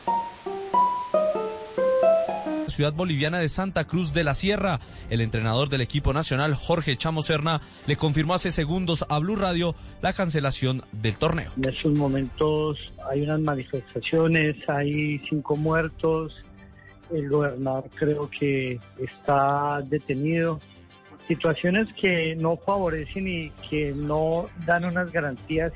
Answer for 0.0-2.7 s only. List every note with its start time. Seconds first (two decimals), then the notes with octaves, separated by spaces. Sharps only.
0.07 A#5
0.46 G4
0.74 B5
1.14 D#5
1.35 A4
1.78 C5
2.03 E5
2.28 G#5
2.46 D#4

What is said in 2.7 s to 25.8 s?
ciudad boliviana de Santa Cruz de la Sierra. El entrenador del equipo nacional, Jorge Chamo Serna, le confirmó hace segundos a Blue Radio la cancelación del torneo. En estos momentos hay unas manifestaciones, hay cinco muertos. El gobernador creo que está detenido situaciones que no favorecen y que no dan unas garantías